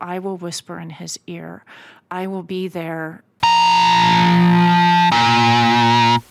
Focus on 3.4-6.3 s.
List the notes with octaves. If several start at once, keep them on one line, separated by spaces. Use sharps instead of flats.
F3 A#5
A#2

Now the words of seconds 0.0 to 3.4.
I will whisper in his ear. I will be there